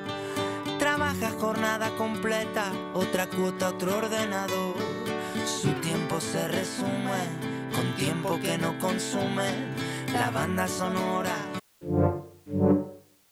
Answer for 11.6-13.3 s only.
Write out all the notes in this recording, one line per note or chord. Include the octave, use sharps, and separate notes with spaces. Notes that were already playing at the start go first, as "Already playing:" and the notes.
F#2 D3 F3
G2 D3 F#3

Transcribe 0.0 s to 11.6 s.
Trabaja jornada completa, otra cuota, otro ordenador. Su tiempo se resume con tiempo que no consume. La banda sonora